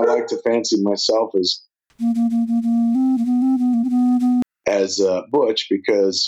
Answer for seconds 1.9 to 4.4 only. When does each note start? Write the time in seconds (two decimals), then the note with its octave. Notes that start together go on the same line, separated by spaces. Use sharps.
2.00 A#3
2.15 A#3
2.30 A#3
2.47 A#3
2.63 A#3
2.95 C4
3.18 A#3
3.25 B3
3.42 C4
3.58 B3
3.74 A#3
3.84 C4
3.90 B3
4.20 B3